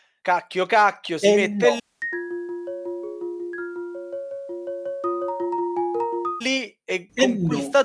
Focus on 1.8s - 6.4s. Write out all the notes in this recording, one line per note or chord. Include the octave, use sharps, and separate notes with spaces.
A#6
F4 G#6
F4
F4
C#5
F4
G#4
F4
F4
G#6
F4 F6
F4
C#5
C#5
C#5
F4
C#5
C#5
F4 D#6
C#5
A#5
F4
A#5
F4
F4 G#5
A#4
A#5
F4
D#6